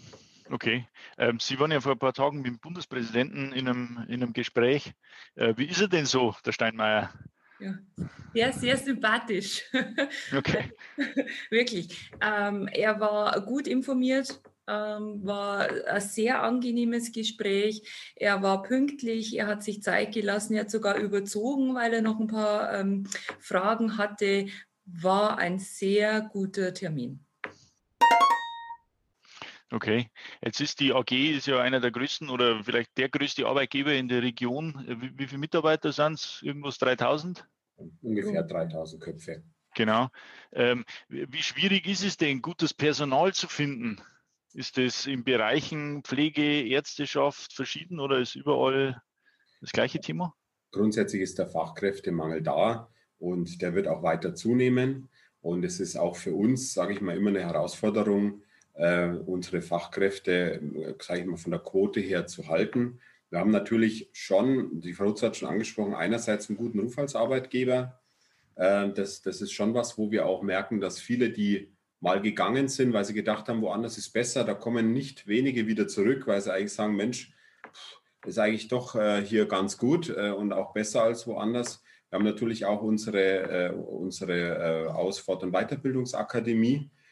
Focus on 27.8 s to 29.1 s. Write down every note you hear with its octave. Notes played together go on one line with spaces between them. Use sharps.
A#5
F5
C#6
A#5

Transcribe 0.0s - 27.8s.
Okay. Ähm, Sie waren ja vor ein paar Tagen mit dem Bundespräsidenten in einem, in einem Gespräch. Äh, wie ist er denn so, der Steinmeier? Ja, sehr, sehr sympathisch. Okay. Wirklich. Ähm, er war gut informiert, ähm, war ein sehr angenehmes Gespräch. Er war pünktlich, er hat sich Zeit gelassen, er hat sogar überzogen, weil er noch ein paar ähm, Fragen hatte. War ein sehr guter Termin.